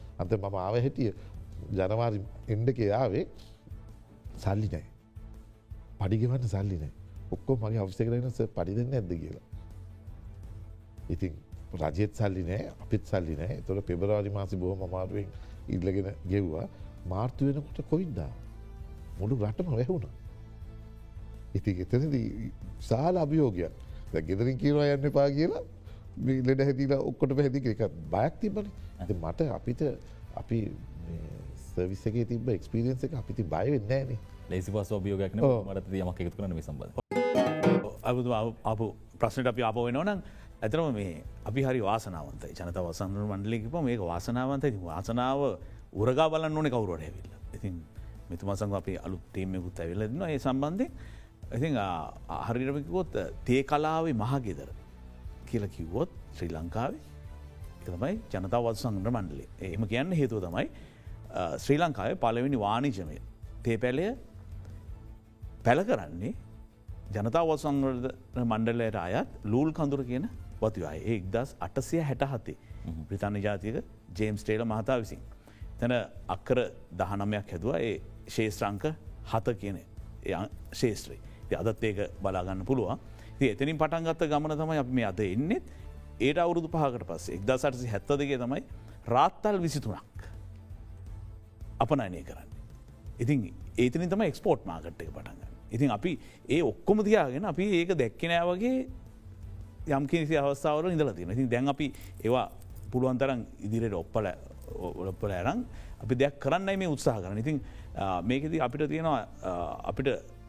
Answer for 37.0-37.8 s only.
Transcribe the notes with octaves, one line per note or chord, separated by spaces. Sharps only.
B3 G#4
C#4 D4 F#4 D#5
D#3
B2 D#3 F3 G3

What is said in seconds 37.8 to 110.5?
අබුතු අප ප්‍රශ්නට අපි අප වෙනවනම් ඇතරම මේ අපි හරි වාසනාවන්තයි. ජනත වසන්ර මණ්ඩලිකිප මේක වාසනාවන්තයි. වාසනාව උරගා බලන්න ඕන කවුරට ඇවිල්ල. ඉතින් මෙතුමසං අපි අලු තේමයකුත් ඇවිල්ලදන්න ඒ සම්බන්ධය ඉතින් හරිරමිකොත් තේ කලාවේ මහගෙදර කියල කිව්වොත් ශ්‍රී ලංකාවේ තමයි ජනතාවත් සංග්‍ර මණ්ඩලේ එම කියන්න හේතුව තමයි ශ්‍රී ලංකාවේ පලවෙනි වානිජමය තේ පැලය පැල කරන්නේ ජනතාවත් සංග්‍රධ මණ්ඩලයට අයත් ලූල් කඳුර කියන වතිවාය ඒ එක්දස් අටසය හැට හතේ බ්‍රතාන්න ජාතික ජේම්ස් ටේල මහතා විසින්. තැන අක්කර දහනමයක් හැදවා. ඒ ශේෂ්‍රංක හත කියන ශේෂත්‍රී අදත් ඒක බලාගන්න පුළුවන් ති එතනින් පටන්ගත්ත ගමන තමයි අප මේ අද එන්නෙත් ඒට අවුරුදු පහකට පස්සේ එක්දා සටසි හැත්ත දෙගේ තමයි රාත්තල් විසිතුනක් අපනයනය කරන්න. ඉතින් ඒතනින් තම එක්ස්පෝට් මාකට් එක පටන්ගන්න. ඉතින් අපි ඒ ඔක්කොම තියාගෙන අපි ඒක දැක්කනෑ වගේ යම් කිසි අවස්ථාවල ඉඳල තියෙන ඉතින් දැන් අපි ඒවා පුළුවන්තරන් ඉදිරියට ඔප්පල ඔප්පල ඇරං අපි දෙයක් කරන්න මේ උත්සාහ කරන ඉතින් මේකෙද අපිට තියෙනවා අපිට